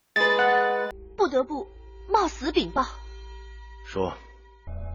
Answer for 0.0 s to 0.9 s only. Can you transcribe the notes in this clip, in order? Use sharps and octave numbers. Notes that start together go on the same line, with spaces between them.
G#3 B4 A6
F#5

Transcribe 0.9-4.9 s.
不得不冒死禀报。说。